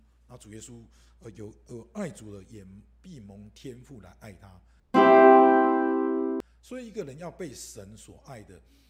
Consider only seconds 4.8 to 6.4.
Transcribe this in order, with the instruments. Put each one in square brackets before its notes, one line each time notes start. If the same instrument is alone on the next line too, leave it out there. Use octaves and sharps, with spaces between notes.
[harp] C4 E4 G4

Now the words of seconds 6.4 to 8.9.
所以一个人要被神所爱的，